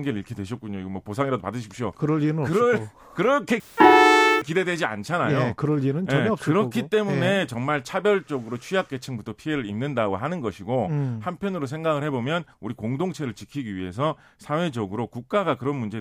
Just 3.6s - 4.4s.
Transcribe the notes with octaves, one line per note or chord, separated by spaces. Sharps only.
D#4 F4 F#4 G#4 A4 F#5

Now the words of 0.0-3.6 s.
계를 잃게 되셨군요. 이거 뭐 보상이라도 받으십시오. 그럴 리는 그럴 없고. 그렇게